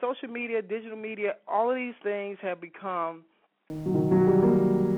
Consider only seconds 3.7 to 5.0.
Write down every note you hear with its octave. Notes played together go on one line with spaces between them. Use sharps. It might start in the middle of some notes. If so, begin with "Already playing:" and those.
Already playing: D#3
F#3
D#3
F#3
G3
A#3